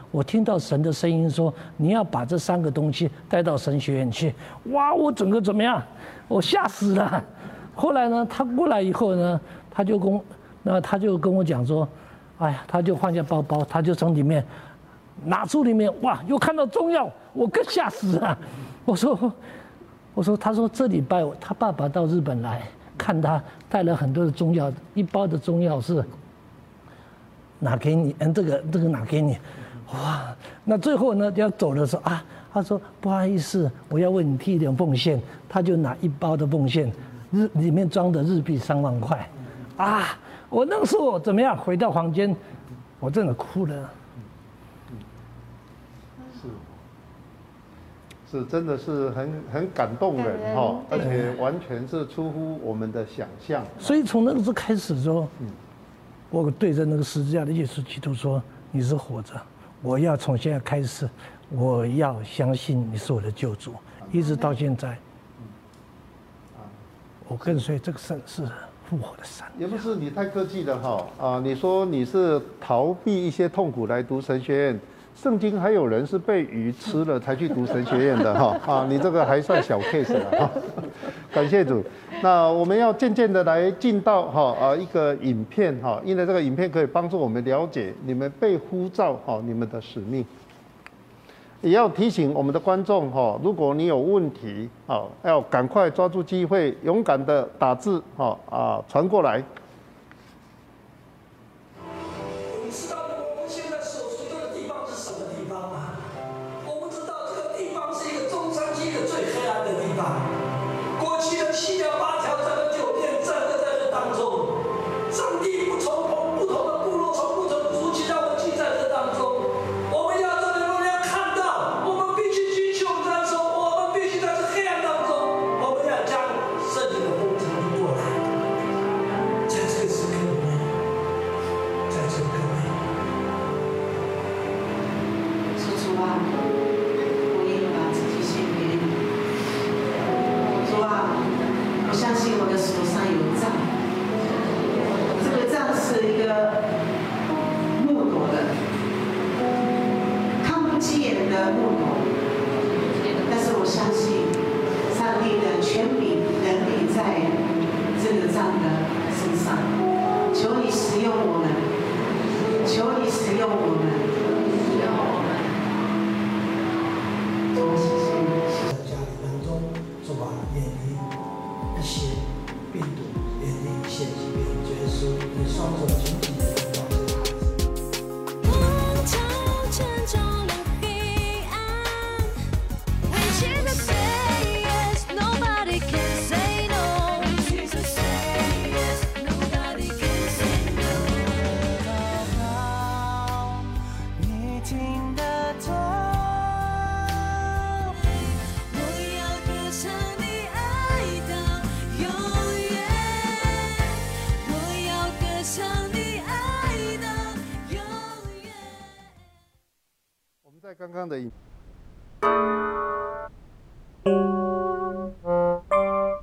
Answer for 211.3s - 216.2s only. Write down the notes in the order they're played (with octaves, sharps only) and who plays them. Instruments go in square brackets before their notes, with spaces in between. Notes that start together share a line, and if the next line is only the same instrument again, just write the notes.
[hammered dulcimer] A3 D4 [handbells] G#4 B5 D#6
[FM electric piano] G3 C#5 [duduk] F#4
[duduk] F3
[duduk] G3 [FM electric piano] D5 C6 D6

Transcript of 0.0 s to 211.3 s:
我听到神的声音说，你要把这三个东西带到神学院去。”哇，我整个怎么样？我吓死了。后来呢，他过来以后呢，他就跟，那他就跟我讲说。哎呀，他就放下包包，他就从里面拿出里面，哇，又看到中药，我更吓死了。我说，我说，他说这礼拜他爸爸到日本来看他，带了很多的中药，一包的中药是拿给你，嗯，这个这个拿给你，哇，那最后呢要走的时候啊，他说不好意思，我要为你替一点奉献，他就拿一包的奉献，日里面装的日币三万块，啊。我那个时候怎么样？回到房间，我真的哭了。是，是，真的是很很感动人哈，而且完全是出乎我们的想象。所以从那个时候开始说，我对着那个十字架的耶稣基督说：“你是活着，我要从现在开始，我要相信你是我的救主，一直到现在，我跟随这个圣事。”复活的神也不是你太客气了哈啊！你说你是逃避一些痛苦来读神学院，圣经还有人是被鱼吃了才去读神学院的哈啊！你这个还算小 case 了哈，感谢主。那我们要渐渐的来进到哈啊一个影片哈，因为这个影片可以帮助我们了解你们被呼召哈你们的使命。也要提醒我们的观众哈，如果你有问题啊，要赶快抓住机会，勇敢的打字哈啊传过来。